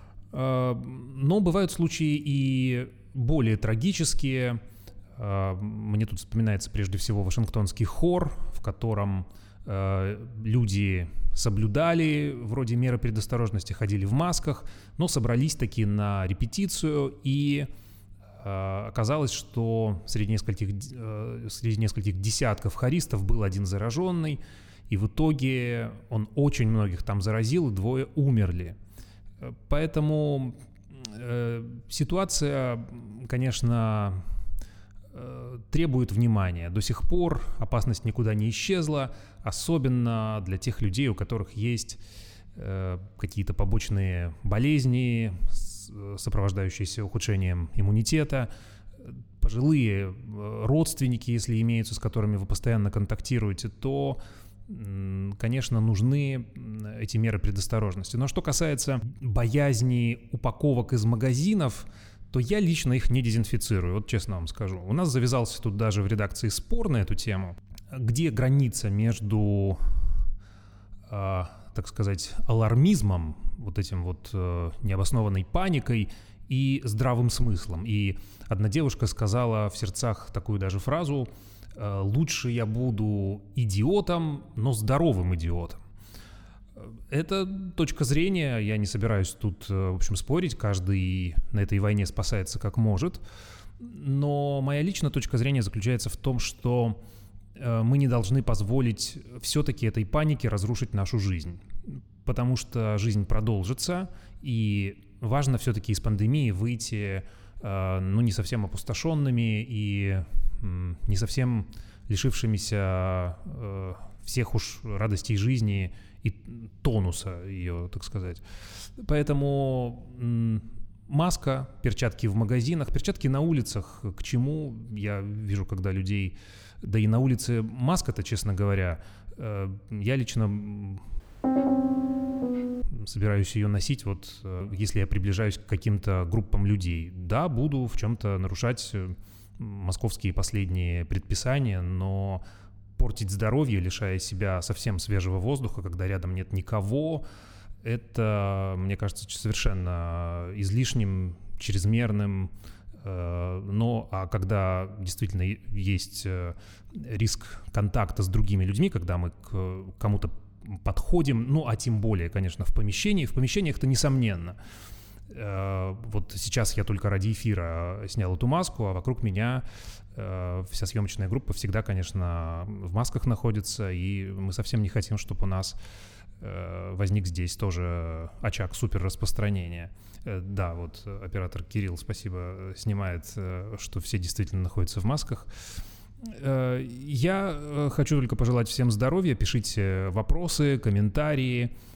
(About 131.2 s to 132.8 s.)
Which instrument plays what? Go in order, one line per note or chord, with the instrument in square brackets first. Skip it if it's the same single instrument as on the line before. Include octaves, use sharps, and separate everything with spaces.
[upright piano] C4
C#4
C4
B3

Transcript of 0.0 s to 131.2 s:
Э, но бывают случаи и более трагические. Мне тут вспоминается прежде всего Вашингтонский хор, в котором люди соблюдали вроде меры предосторожности, ходили в масках, но собрались таки на репетицию и Э, оказалось, что среди нескольких, э, среди нескольких десятков хористов был один зараженный, и в итоге он очень многих там заразил, и двое умерли. Э, поэтому э, ситуация, конечно, э, требует внимания. До сих пор опасность никуда не исчезла, особенно для тех людей, у которых есть э, какие-то побочные болезни, сопровождающиеся ухудшением иммунитета, пожилые э, родственники, если имеются, с которыми вы постоянно контактируете, то конечно, нужны эти меры предосторожности. Но что касается боязни упаковок из магазинов, то я лично их не дезинфицирую, вот честно вам скажу. У нас завязался тут даже в редакции спор на эту тему, где граница между э, так сказать, алармизмом, вот этим вот э, необоснованной паникой и здравым смыслом. И одна девушка сказала в сердцах такую даже фразу э, «Лучше я буду идиотом, но здоровым идиотом». Это точка зрения, я не собираюсь тут, э, в общем, спорить, каждый на этой войне спасается как может, но моя личная точка зрения заключается в том, что Э, мы не должны позволить все-таки этой панике разрушить нашу жизнь. Потому что жизнь продолжится, и важно все-таки из пандемии выйти, э, ну, не совсем опустошенными и не совсем лишившимися всех уж радостей жизни и тонуса ее, так сказать. Поэтому маска, перчатки в магазинах, перчатки на улицах, к чему я вижу, когда людей да и на улице маска-то, честно говоря, э, я лично